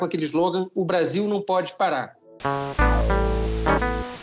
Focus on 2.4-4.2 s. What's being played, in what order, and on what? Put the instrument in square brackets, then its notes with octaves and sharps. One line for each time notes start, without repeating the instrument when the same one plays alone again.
[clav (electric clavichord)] C#3
[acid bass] A1 [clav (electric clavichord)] B3 D4
[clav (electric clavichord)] G3
D#3 G3 C#4
B3